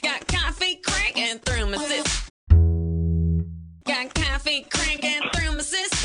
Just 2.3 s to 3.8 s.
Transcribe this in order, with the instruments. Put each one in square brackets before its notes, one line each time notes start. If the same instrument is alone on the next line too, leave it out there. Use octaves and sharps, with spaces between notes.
[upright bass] E2